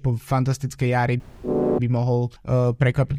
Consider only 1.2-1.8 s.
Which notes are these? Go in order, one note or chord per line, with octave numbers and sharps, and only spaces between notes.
F2 D3 G#3 B3 F#4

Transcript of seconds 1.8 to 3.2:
by mohol uh, prekvapiť.